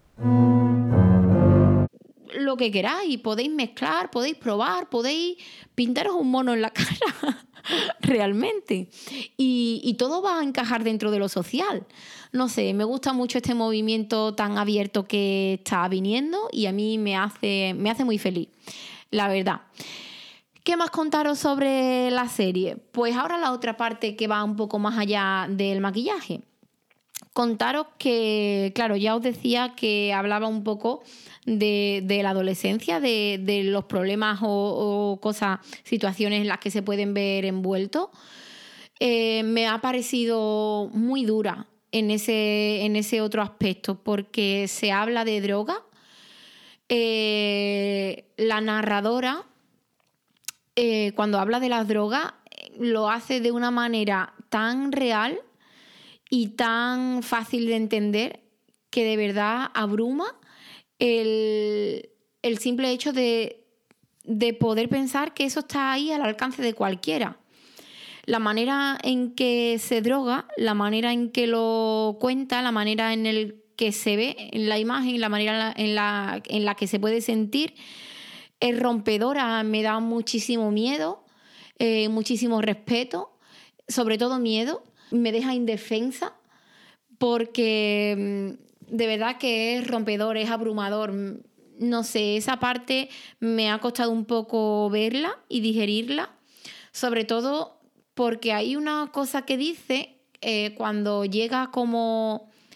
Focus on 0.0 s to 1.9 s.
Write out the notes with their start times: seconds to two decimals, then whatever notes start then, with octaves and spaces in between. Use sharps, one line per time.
0.19 A#2 B3
0.90 A1 F#2
1.30 G1 F3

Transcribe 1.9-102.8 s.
lo que queráis, podéis mezclar, podéis probar, podéis pintaros un mono en la cara, realmente. Y, todo va a encajar dentro de lo social. No sé, me gusta mucho este movimiento tan abierto que está viniendo y a mí me hace, me hace muy feliz, la verdad. ¿Qué más contaros sobre la serie? Pues ahora la otra parte que va un poco más allá del maquillaje. Contaros que, claro, ya os decía que hablaba un poco de, la adolescencia, de, los problemas o, cosas, situaciones en las que se pueden ver envueltos, eh, me ha parecido muy dura en ese, en ese otro aspecto, porque se habla de droga. Eh, la narradora, eh, cuando habla de las drogas, lo hace de una manera tan real y tan fácil de entender que de verdad abruma el, simple hecho de, de poder pensar que eso está ahí al alcance de cualquiera. La manera en que se droga, la manera en que lo cuenta, la manera en el que se ve en la imagen, la manera en la, en la que se puede sentir, es rompedora, me da muchísimo miedo, eh, muchísimo respeto, sobre todo miedo, me deja indefensa porque mm, de verdad que es rompedor, es abrumador. No sé, esa parte me ha costado un poco verla y digerirla, sobre todo porque hay una cosa que dice eh, cuando llega como